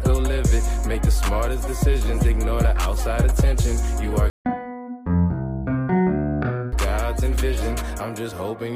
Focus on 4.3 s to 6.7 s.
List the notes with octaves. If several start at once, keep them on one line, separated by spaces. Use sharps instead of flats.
B3
F2
C2
C3
F#3
D2
B2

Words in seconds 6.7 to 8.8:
God's envision. I'm just hoping